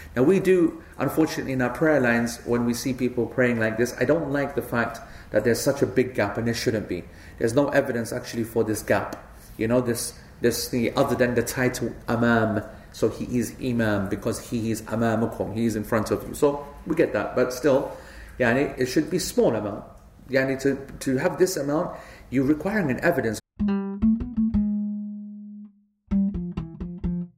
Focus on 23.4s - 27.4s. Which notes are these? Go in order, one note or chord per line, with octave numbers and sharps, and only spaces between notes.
G#3
G3
A3
B3
A3
G#3
G3
F3
E3
F3
F3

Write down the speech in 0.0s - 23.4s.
Now we do, unfortunately, in our prayer lines, when we see people praying like this, I don't like the fact that there's such a big gap and there shouldn't be. There's no evidence actually for this gap. You know, this this thing other than the title Imam. So he is Imam because he is Amamukum, he is in front of you. So we get that, but still, yani, it should be small amount. Yani to, to have this amount, you're requiring an evidence.